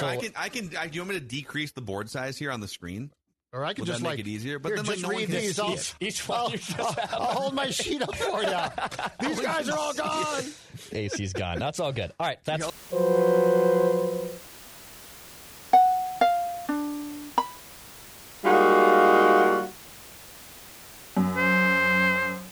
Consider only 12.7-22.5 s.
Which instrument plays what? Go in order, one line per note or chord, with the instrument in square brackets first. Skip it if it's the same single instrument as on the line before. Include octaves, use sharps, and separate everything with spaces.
[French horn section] F3 F#3 B4 C5
[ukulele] F#5
F5
D4
B5
[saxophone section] G3 G#3 A#3 D#4 F4 F#4
[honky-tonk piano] F#2
[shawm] C5